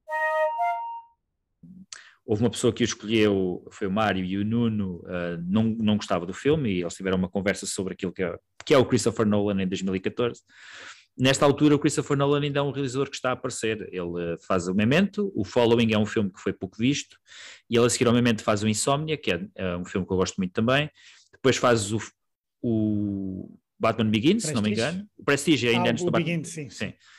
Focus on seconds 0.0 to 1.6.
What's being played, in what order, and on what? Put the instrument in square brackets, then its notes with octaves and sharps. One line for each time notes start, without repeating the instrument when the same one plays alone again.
[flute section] D#5 [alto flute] A#5
[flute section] F5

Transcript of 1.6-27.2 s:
Uh, houve uma pessoa que o escolheu, foi o Mário e o Nuno, uh, não, não gostava do filme e eles tiveram uma conversa sobre aquilo que é, que é o Christopher Nolan em 2014 nesta altura o Christopher Nolan ainda é um realizador que está a aparecer, ele faz o Memento, o Following é um filme que foi pouco visto, e ele a seguir ao Memento faz o Insomnia, que é, é um filme que eu gosto muito também, depois faz o, o Batman Begins, se não me engano, o Prestige ainda ah, antes do Batman, Begins, sim. sim.